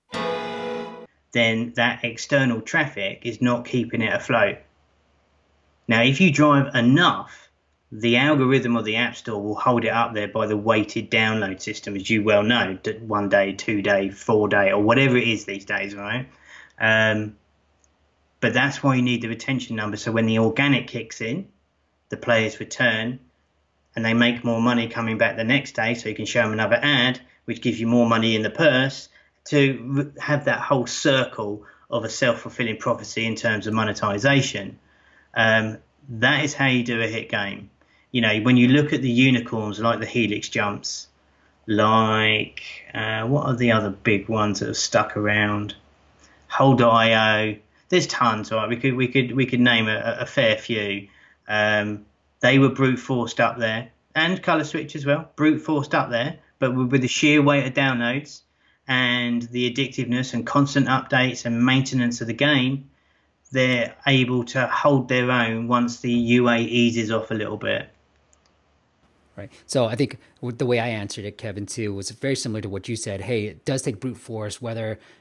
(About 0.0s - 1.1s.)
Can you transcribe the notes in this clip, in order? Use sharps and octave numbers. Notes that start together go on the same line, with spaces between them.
F3 A3 A#3 G#4 B4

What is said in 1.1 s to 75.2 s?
then that external traffic is not keeping it afloat now, if you drive enough, the algorithm of the App Store will hold it up there by the weighted download system, as you well know, one day, two day, four day, or whatever it is these days, right? Um, but that's why you need the retention number. So when the organic kicks in, the players return and they make more money coming back the next day. So you can show them another ad, which gives you more money in the purse to have that whole circle of a self fulfilling prophecy in terms of monetization. Um, that is how you do a hit game. You know, when you look at the unicorns like the Helix jumps, like uh, what are the other big ones that have stuck around? Hole.io. There's tons, right? We could we could we could name a, a fair few. Um, they were brute forced up there, and Color Switch as well, brute forced up there. But with the sheer weight of downloads and the addictiveness and constant updates and maintenance of the game, they're able to hold their own once the UA eases off a little bit. Right. So I think the way I answered it, Kevin, too, was very similar to what you said. Hey, it does take brute force, whether